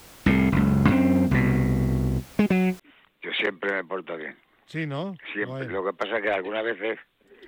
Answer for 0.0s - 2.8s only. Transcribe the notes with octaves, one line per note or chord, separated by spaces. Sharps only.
C2 A2
F#1 C#2
F#2 C4
C2 B2
G#3
F#3